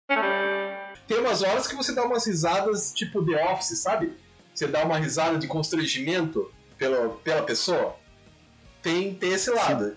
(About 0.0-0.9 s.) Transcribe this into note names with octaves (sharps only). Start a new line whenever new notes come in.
C#4
A3
G3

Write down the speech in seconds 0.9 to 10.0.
Tem umas horas que você dá umas risadas tipo The Office, sabe? Você dá uma risada de constrangimento pela, pela pessoa. Tem, tem esse lado.